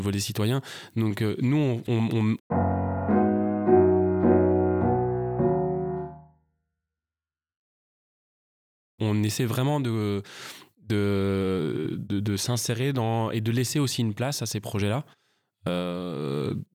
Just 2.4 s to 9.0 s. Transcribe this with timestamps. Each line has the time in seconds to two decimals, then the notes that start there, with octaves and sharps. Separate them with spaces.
2.50 F#1 F#2 C#3 B3
3.08 G#2 G#3 B3 D#4 F#4
3.66 F#2 F#3 D#4 F#4
4.23 F#2 F#3 B3 D#4
4.81 B1 B2 B3
5.38 D#2 C#3 F#3